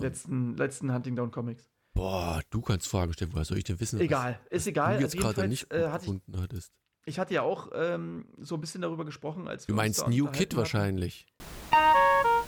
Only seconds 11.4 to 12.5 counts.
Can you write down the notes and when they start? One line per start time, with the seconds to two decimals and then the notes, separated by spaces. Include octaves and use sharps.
11.73 D#4 A#5
11.94 C#5
12.24 A#4